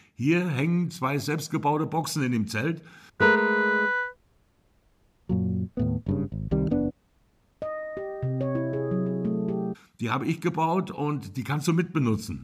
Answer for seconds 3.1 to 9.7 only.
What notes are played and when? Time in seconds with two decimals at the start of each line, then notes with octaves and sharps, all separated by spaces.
3.20 G#3 A3 A#4 B4
3.36 B4
5.29 F#2 A#2 F#3
5.77 D#2 A2 B3
6.06 F#1 G2 C#3
6.32 G#1
6.51 C2 C3 D#3 G3
6.70 F#1 E2 B3 D4
7.62 D#5
7.97 G4
8.23 C3
8.41 C#5
8.55 E4
8.73 G#4
8.91 F#3
9.06 G#4
9.25 A3
9.48 G4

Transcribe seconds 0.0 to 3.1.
hier hängen zwei selbstgebaute Boxen in dem Zelt